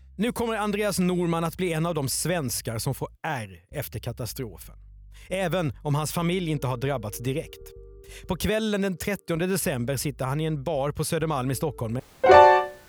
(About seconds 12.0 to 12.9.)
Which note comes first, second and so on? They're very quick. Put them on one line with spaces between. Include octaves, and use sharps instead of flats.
C5 F#5 F#4 D5 A5